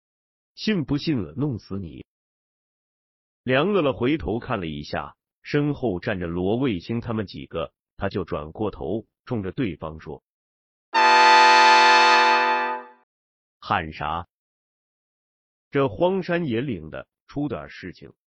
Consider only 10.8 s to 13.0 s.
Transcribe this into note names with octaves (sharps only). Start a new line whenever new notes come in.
B3 F4 G4 D#5 A5